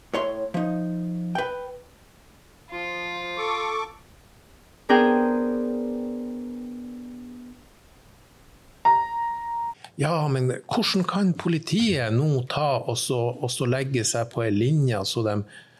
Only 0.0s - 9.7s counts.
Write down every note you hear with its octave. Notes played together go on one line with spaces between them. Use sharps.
A2 C#5 C6
F3 D#4
B4 G5
F3 F4
A4 C#6 D6
B3 D4 G#4 A#4 C5 G5
A#5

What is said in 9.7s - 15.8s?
ja, men hvordan kan politiet nå ta og så, og så legge seg på en linje så de